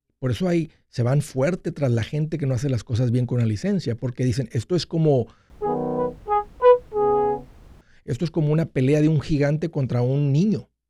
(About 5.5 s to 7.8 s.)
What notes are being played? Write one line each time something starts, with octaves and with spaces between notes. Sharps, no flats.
D#3 F#3 B3 G#4
B4
G#4
B4
C#3 B3 G#4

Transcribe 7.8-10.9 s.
esto es como una pelea de un gigante contra un niño